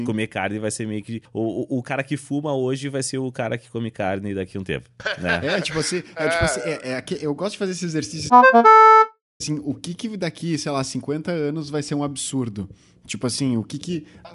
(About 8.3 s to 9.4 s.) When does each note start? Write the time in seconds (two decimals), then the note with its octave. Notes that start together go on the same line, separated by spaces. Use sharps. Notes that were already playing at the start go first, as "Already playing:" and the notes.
8.31 B3
8.42 C5
8.53 A#3
8.64 A4